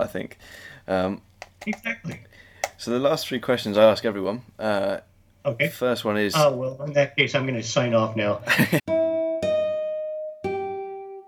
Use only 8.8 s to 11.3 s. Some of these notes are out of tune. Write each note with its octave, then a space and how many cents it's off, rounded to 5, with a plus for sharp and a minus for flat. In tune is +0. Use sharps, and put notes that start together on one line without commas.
E4 -25
D#5 -10
G4 -10